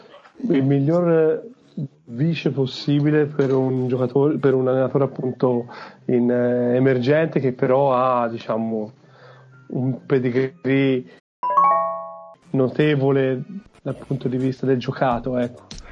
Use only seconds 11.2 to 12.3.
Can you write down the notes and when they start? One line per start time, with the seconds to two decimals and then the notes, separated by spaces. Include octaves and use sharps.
11.43 B5
11.50 D5
11.57 C#6
11.64 G#5
11.71 E5